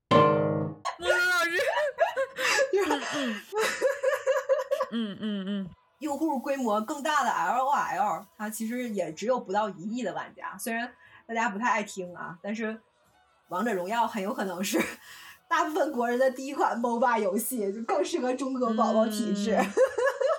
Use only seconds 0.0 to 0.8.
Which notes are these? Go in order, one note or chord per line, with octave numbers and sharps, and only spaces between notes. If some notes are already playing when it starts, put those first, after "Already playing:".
C#2 G#2 D#3 D4 D5 C6